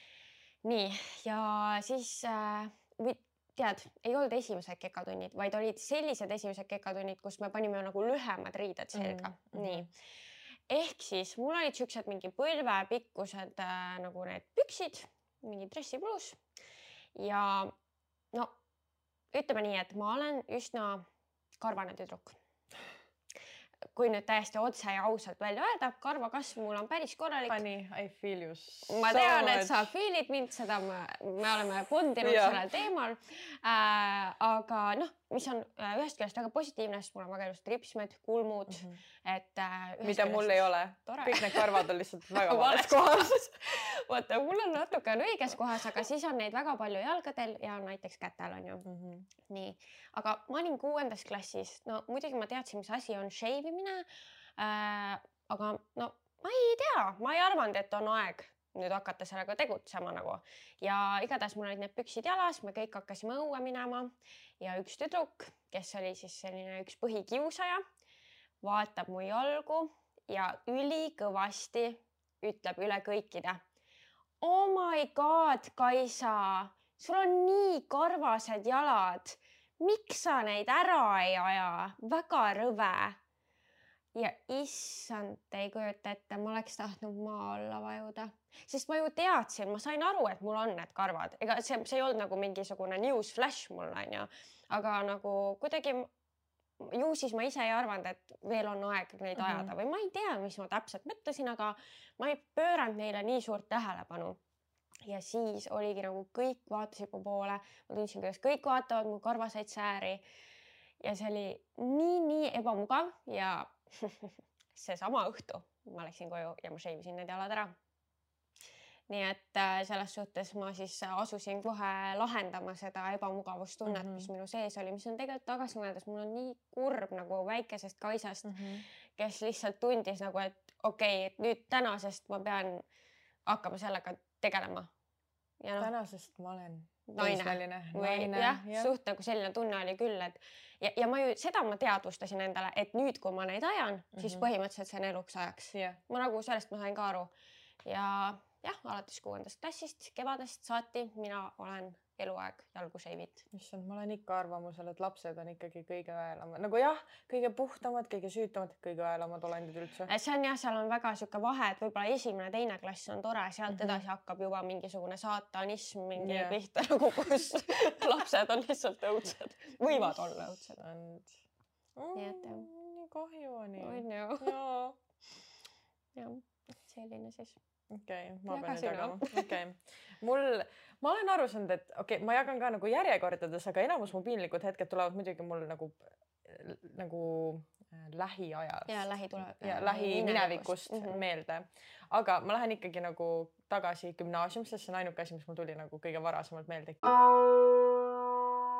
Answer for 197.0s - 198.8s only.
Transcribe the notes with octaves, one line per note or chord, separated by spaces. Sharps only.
B3 B4 D#6 E6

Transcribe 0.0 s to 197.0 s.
nii ja siis äh, tead, ei olnud esimesed kekatunnid, vaid olid sellised esimesed kekatunnid, kus me panime nagu lühemad riided selga. mm, -hmm. nii. Ehk siis mul olid siuksed mingi põlvepikkused äh, nagu need püksid, mingi dressipluus. Ja no ütleme nii, et ma olen üsna karvane tüdruk kui nüüd täiesti otse ja ausalt välja öelda, karvakasv mul on päris korralik. Funny, I feel you so ma tean, et sa feel'id mind, seda me, me oleme bondinud sellel teemal äh,. aga noh mis on äh, ühest küljest väga positiivne, sest mul on väga ilusad ripsmed, kulmud mm, -hmm. et äh,. mida mul ei ole. kõik need karvad on lihtsalt väga vales kohas vaata, mul on natuke on õiges kohas, aga siis on neid väga palju jalgadel ja näiteks kätel on ju mm. -hmm. nii, aga ma olin kuuendas klassis, no muidugi ma teadsin, mis asi on shave imine äh,. aga no ma ei tea, ma ei arvanud, et on aeg nüüd hakata sellega tegutsema nagu ja igatahes mul olid need püksid jalas, me kõik hakkasime õue minema ja üks tüdruk, kes oli siis selline üks põhikiusaja, vaatab mu jalgu ja ülikõvasti ütleb üle kõikide. Oh my god, Kaisa, sul on nii karvased jalad. miks sa neid ära ei aja? väga rõve ja issand, ei kujuta ette, ma oleks tahtnud maa alla vajuda, sest ma ju teadsin, ma sain aru, et mul on need karvad, ega see, see ei olnud nagu mingisugune news flash mul onju, aga nagu kuidagi ju siis ma ise ei arvanud, et veel on aeg neid mhm. ajada või ma ei tea, mis ma täpselt mõtlesin, aga ma ei pööranud neile nii suurt tähelepanu. ja siis oligi nagu kõik vaatasid mu poole, ma tundsin, kuidas kõik vaatavad mu karvaseid sääri. ja see oli nii-nii ebamugav ja seesama õhtu ma läksin koju ja ma shave isin need jalad ära. nii et äh, selles suhtes ma siis asusin kohe lahendama seda ebamugavustunnet mm, -hmm. mis minu sees oli, mis on tegelikult tagasi mõeldes, mul on nii kurb nagu väikesest Kaisast mm, -hmm. kes lihtsalt tundis nagu, et okei okay,, et nüüd tänasest ma pean hakkama sellega tegelema. No, tänasest ma olen naine või jah ja., suht nagu selline tunne oli küll, et ja, ja ma ju seda ma teadvustasin endale, et nüüd, kui ma neid ajan mm, -hmm. siis mhm. põhimõtteliselt see on eluks ajaks yeah.. ma nagu sellest ma sain ka aru ja jah, alates kuuendast klassist, kevadest saati mina olen eluaeg jalgu šeivid. issand, ma olen ikka arvamusel, et lapsed on ikkagi kõige õelamad, nagu jah, kõige puhtamad, kõige süütumad, kõige õelamad olendid üldse. see on jah, seal on väga sihuke vahe, et võib-olla esimene, teine klass on tore, sealt mm -hmm. edasi hakkab juba mingisugune saatanism mingi yeah. pihta nagu, kus lapsed on lihtsalt õudsed, võivad olla õudsed. nii et jah. nii kahju on ju. on ju. jah, selline siis okei okay,, ma pean nüüd jagama, okei okay.. mul, ma olen aru saanud, et okei okay,, ma jagan ka nagu järjekordades, aga enamus mu piinlikud hetked tulevad muidugi mul nagu, nagu äh, lähiajast. ja lähitule- ja äh, lähiminevikust mm. -hmm. Meelde. aga ma lähen ikkagi nagu tagasi gümnaasiumisse, see on ainuke asi, mis mul tuli nagu kõige varasemalt meelde.